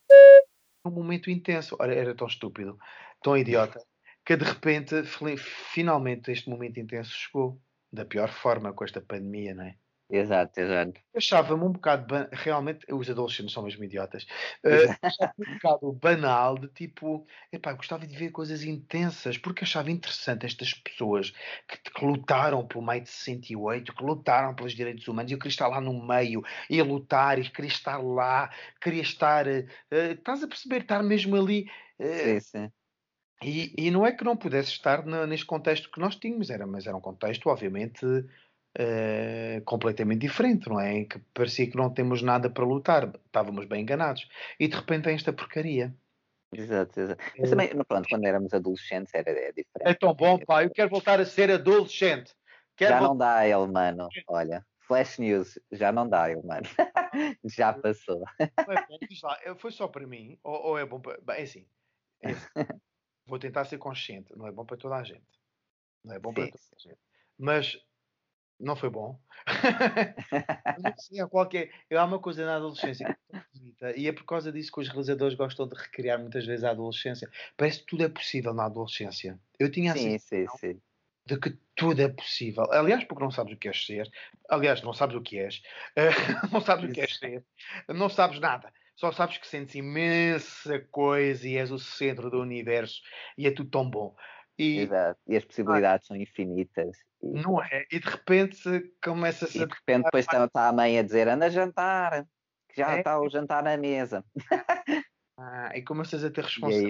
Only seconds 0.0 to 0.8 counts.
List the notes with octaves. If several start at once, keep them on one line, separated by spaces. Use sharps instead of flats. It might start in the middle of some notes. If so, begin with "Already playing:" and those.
C#5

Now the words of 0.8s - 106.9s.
um momento intenso. Ora, era tão estúpido, tão idiota, que de repente, finalmente, este momento intenso chegou. Da pior forma, com esta pandemia, não é? Exato, exato. Achava-me um bocado, realmente, os adolescentes são mesmo idiotas, uh, achava um bocado banal de tipo, epá, gostava de ver coisas intensas, porque achava interessante estas pessoas que, que lutaram pelo maio de 68, que lutaram pelos direitos humanos, e eu queria estar lá no meio, ia lutar, e queria estar lá, queria estar, uh, estás a perceber, estar mesmo ali. Uh, sim, sim e, e, não é que não pudesse estar na, neste contexto que nós tínhamos, era, mas era um contexto, obviamente, uh, completamente diferente, não é? Em que parecia que não temos nada para lutar, estávamos bem enganados. E de repente tem esta porcaria. Exato, exato. Mas também, pronto, quando éramos adolescentes era, era diferente. É tão bom, pá, eu quero voltar a ser adolescente. Quero já não dá, ele, mano. Olha, Flash News, já não dá, ele, mano. já passou. É foi só para mim, ou, ou é bom para. Bem, é assim. É assim. vou tentar ser consciente. Não é bom para toda a gente. Não é bom Sim. para toda a gente. Mas não foi bom. Sim, qualquer. Eu há uma coisa na adolescência que é e é por causa disso que os realizadores gostam de recriar muitas vezes a adolescência. Parece que tudo é possível na adolescência. Eu tinha sim, sim, sim. de que tudo é possível. Aliás, porque não sabes o que és ser. Aliás, não sabes o que és. não sabes o que és ser. Não sabes nada. Só sabes que sentes imensa coisa e és o centro do universo e é tudo tão bom. E, Exato. e as possibilidades ah, são infinitas. E, não é? E de repente começa-se a. E de repente depois está, está a mãe a dizer: anda a jantar, que já é? está o jantar na mesa. Ah, e começas a ter responsabilidade. E